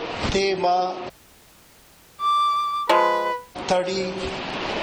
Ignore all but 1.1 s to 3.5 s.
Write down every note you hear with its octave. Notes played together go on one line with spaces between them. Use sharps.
D6
F3 G#3 B4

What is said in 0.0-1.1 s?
తేమ